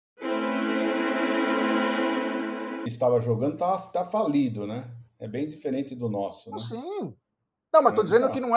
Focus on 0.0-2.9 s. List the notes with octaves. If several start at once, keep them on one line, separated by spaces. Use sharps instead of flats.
A3 C4 C#4 E4 B4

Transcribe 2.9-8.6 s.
estava jogando tá, tá falido, né? É bem diferente do nosso. Né? Sim. Não, mas tô dizendo então. que não